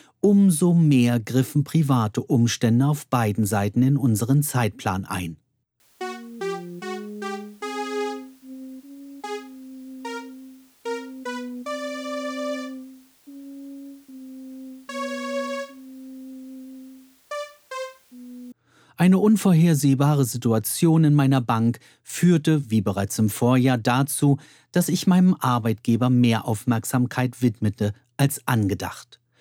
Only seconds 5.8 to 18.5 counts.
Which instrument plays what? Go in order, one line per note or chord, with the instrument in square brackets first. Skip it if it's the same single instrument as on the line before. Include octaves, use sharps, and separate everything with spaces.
[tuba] A#3 [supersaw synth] F#4
[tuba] F3 [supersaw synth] G4
[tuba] G#3 [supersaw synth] F#4
[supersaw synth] G4
[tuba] C4 [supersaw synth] G#4
[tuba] C4
C#4
[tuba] C4 [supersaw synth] G#4
[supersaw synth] A#4
[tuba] C4 [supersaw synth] A#4
[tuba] B3 [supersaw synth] B4
[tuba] C4 [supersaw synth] D5
[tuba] C#4
C4
[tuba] B3 [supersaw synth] C#5
[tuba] C4
[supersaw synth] D5
C5
[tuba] B3